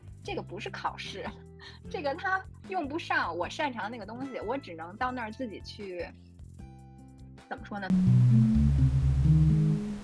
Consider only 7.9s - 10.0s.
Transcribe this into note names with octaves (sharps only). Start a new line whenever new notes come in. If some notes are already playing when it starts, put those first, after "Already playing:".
Already playing: F#3
B2
A3
C#2
C3
C#2
D#3
G#3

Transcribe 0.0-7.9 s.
这个不是考试，这个它用不上我擅长的那个东西，我只能到那儿自己去。怎么说呢？